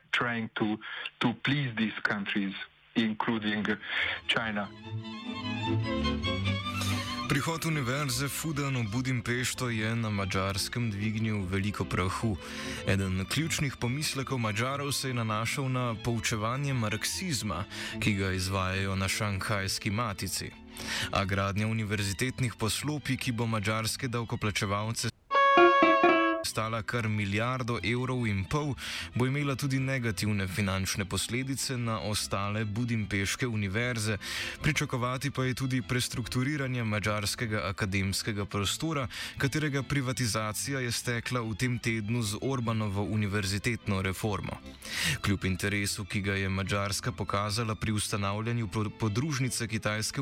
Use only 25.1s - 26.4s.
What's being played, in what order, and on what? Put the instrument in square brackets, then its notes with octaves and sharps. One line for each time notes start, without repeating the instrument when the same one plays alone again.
[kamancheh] C#5
[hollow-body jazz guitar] F4
E4
F4
E4